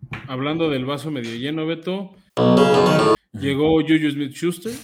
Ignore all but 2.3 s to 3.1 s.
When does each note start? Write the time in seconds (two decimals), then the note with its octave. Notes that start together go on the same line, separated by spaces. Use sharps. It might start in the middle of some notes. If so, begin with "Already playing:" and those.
2.37 B1
2.57 C#3
2.74 F#2
2.86 D#3
2.99 A2